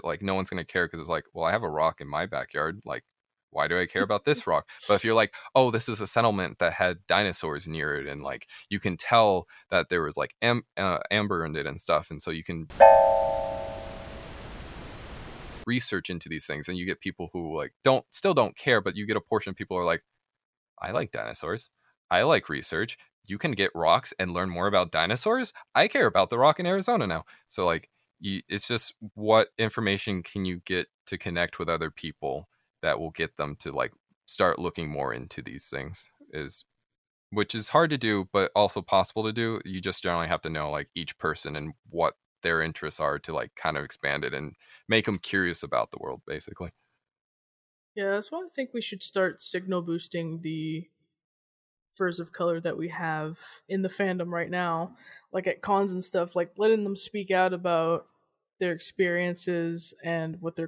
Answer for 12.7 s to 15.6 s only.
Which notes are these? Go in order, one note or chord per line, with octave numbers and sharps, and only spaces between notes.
C#5 D#5 E5 G5 A5